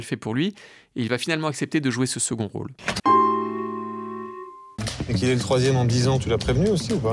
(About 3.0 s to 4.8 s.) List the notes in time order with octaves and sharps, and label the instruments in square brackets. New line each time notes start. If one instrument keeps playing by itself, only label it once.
[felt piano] A2 [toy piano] D4 G4 [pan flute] F#4 [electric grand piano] C6